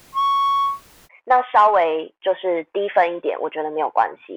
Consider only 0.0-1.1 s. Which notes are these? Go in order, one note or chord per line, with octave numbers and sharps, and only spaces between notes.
C#6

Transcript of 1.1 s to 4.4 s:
那稍微就是低分一点，我觉得没有关系。